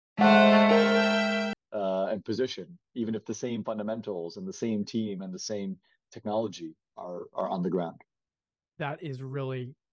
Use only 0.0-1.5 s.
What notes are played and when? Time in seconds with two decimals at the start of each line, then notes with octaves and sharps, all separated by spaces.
0.19 G#3 A3 C5 F#5
0.71 A#4 E5 G5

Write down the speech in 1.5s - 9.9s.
uh, and position, even if the same fundamentals and the same team and the same technology are are on the ground. That is really